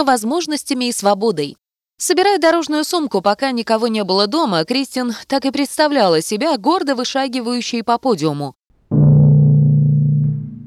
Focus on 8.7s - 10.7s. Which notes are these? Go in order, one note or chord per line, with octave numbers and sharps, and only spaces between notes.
A#2 D3 G#3 A#3